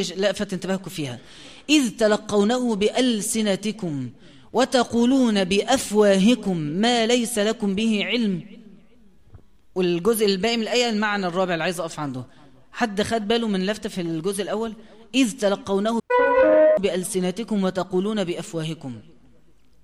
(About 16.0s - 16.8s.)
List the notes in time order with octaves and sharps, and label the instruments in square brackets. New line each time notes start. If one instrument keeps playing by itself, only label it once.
[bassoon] B4
C#4
B4
C5
D#4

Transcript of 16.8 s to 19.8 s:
بألسنتكم وتقولون بأفواهكم.